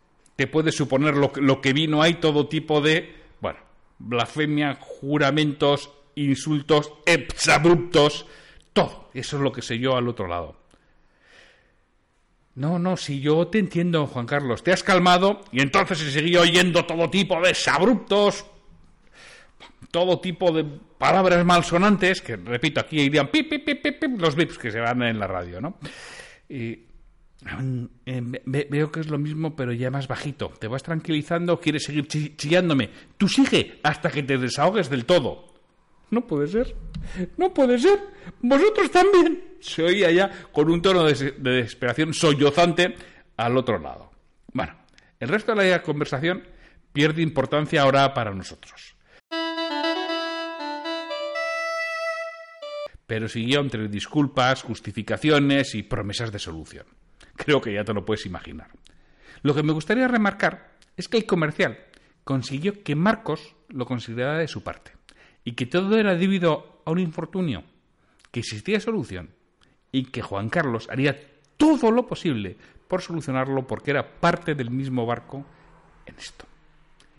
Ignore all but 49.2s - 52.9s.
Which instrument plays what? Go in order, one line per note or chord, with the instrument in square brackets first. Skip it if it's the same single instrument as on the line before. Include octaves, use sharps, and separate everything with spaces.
[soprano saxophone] E4
E4
D4
E4
F#4
E4
D4
E4
D5
E5
D5